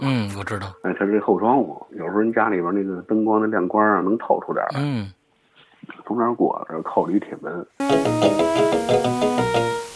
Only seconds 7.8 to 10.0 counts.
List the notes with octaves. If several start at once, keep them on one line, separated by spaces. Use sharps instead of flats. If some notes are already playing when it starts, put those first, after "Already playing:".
Already playing: C#4
C#3 E3
A#1 D#4
G#2 E3 G3 C#4
E2 E4
C#3 G#3 D#4
E2 A#3
B2 G#3 B3
B2 B3
G#3 D#4
B1 A#4
A#2 A#3 C#4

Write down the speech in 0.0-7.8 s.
嗯，我知道。哎，它是这后窗户，有时候人家里边那个灯光的亮光啊，能透出点来，嗯。从那儿过，这儿扣了一铁门，